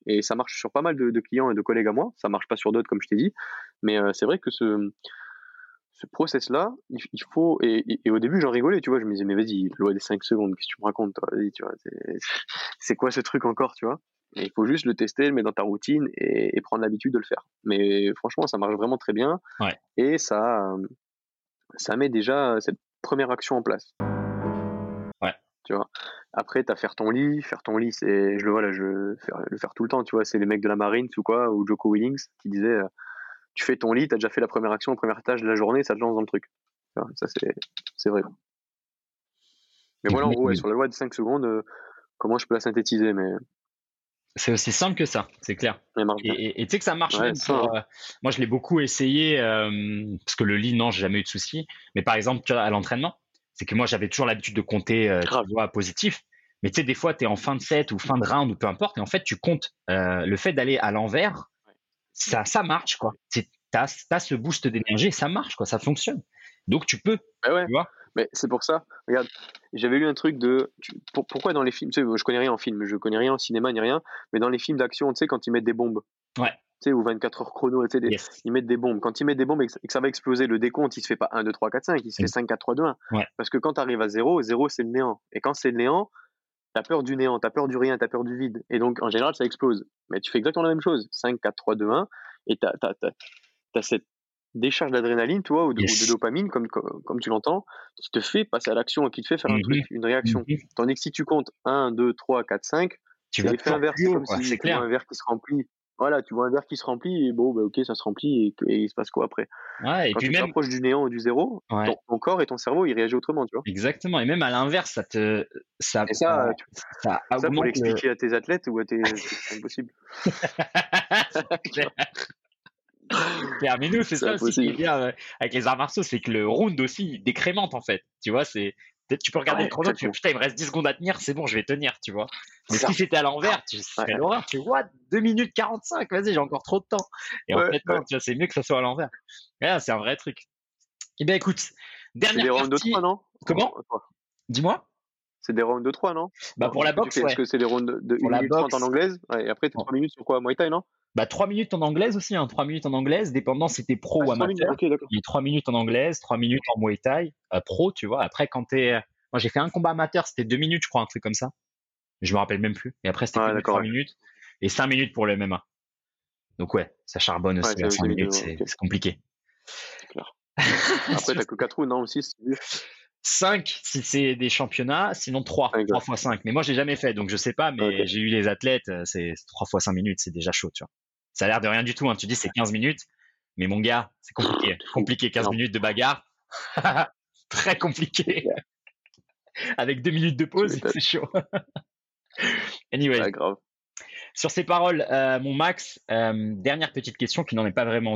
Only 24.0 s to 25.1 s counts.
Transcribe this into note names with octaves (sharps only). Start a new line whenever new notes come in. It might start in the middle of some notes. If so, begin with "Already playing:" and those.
Already playing: G#1 G#2 G3 B3
G2 E3 G#3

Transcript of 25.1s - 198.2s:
Ouais. Tu vois? Après, t'as faire ton lit. Faire ton lit, c'est, je le vois là, je le faire tout le temps. Tu vois, c'est les mecs de la marine ou quoi, ou Joko Willings qui disaient, euh, tu fais ton lit, t'as déjà fait la première action, la première tâche de la journée, ça te lance dans le truc. Ça, c'est, vrai. Mais voilà, en gros, sur la loi de 5 secondes, euh, comment je peux la synthétiser, mais c'est aussi simple que ça, c'est clair. Et tu sais que ça marche même pour, euh, moi, je l'ai beaucoup essayé euh, parce que le lit, non, j'ai jamais eu de soucis. Mais par exemple, à l'entraînement, c'est que moi, j'avais toujours l'habitude de compter, tu vois, positif. Mais tu sais, des fois, tu es en fin de set ou fin de round ou peu importe, et en fait, tu comptes le fait d'aller à l'envers, ça, ça marche, quoi. Tu as, as, ce boost d'énergie, ça marche, quoi, ça fonctionne. Donc, tu peux, bah ouais. tu vois. Mais c'est pour ça, regarde, j'avais lu un truc de. pourquoi dans les films, tu sais, je connais rien en film, je connais rien en cinéma ni rien, mais dans les films d'action, tu sais, quand ils mettent des bombes. Ouais. Tu sais, ou 24 heures chrono, tu sais, ils mettent des bombes. Quand ils mettent des bombes et que, ça va exploser, le décompte, il se fait pas 1, 2, 3, 4, 5, il se fait 5, 4, 3, 2, 1. Ouais. Parce que quand tu arrives à 0, 0 c'est le néant. Et quand c'est le néant, t'as peur du néant, t'as peur du rien, t'as peur du vide. Et donc, en général, ça explose. Mais tu fais exactement la même chose. 5, 4, 3, 2, 1. Et t'as, t'as, t'as, t'as cette décharge d'adrénaline, toi, ou de, dopamine, comme, comme, tu l'entends, qui te fait passer à l'action et qui te fait faire un mhm. truc, une réaction. Mhm. Tandis que si tu comptes 1, 2, 3, 4, 5, tu vas faire inverse, comme si tu vois un verre qui se remplit. Voilà, tu vois un verre qui se remplit et bon, bah, ok, ça se remplit et, il se passe quoi après? Ouais, et Quand puis tu t'approches du néant ou du zéro, ton, corps et ton cerveau, ils réagissent autrement, tu vois? Exactement, et même à l'inverse, ça te. Ça, et ça, ça, ça pour l'expliquer à tes athlètes ou à tes. c'est impossible. Nous, c'est ça aussi qui est bien euh, avec les arts martiaux, c'est que le round aussi décrémente en fait. Tu vois, c'est tu peux regarder le chrono, tu putain, il me reste 10 secondes à tenir, c'est bon, je vais tenir, tu vois. Mais si c'était à l'envers, tu serais l'horreur, tu vois, 2 minutes 45, vas-y, j'ai encore trop de temps. Et en fait, non, tu vois, c'est mieux que ça soit à l'envers. c'est un vrai truc. Eh bien, écoute, dernière des rounds de 3, non? Comment? Dis-moi. C'est des rounds de 3, non? Bah, pour la boxe, ouais. Est-ce que c'est des rounds de 1 minute 30 en anglaise? Ouais, Et après, t'as 3 minutes sur quoi? Muay Thai, non? Bah, 3 minutes en anglaise aussi, hein, 3 minutes en anglaise, dépendant si t'es pro ah, ou amateur. il y a 3 minutes en anglaise, 3 minutes en Muay Thai, euh, pro, tu vois. Après, quand t'es, moi, j'ai fait un combat amateur, c'était 2 minutes, je crois, un truc comme ça. Je me rappelle même plus. Et après, c'était ah, 3 minutes et 5 minutes pour le MMA. Donc, ouais, ça charbonne aussi, ouais, 5 minutes, c'est compliqué. C'est clair. après, t'as que 4 rounds, non, aussi, 5 si c'est des championnats, sinon 3, 3 fois 5. Mais moi, j'ai jamais fait, donc je sais pas, mais j'ai eu les athlètes, euh, c'est 3 fois 5 minutes, c'est déjà chaud, tu vois. Ça a l'air de rien du tout. Hein. Tu dis c'est 15 minutes, mais mon gars, c'est compliqué. compliqué, 15 minutes de bagarre. Très compliqué. Avec deux minutes de pause, c'est chaud. anyway. grave. Sur ces paroles, euh, mon Max, euh, dernière petite question qui n'en est pas vraiment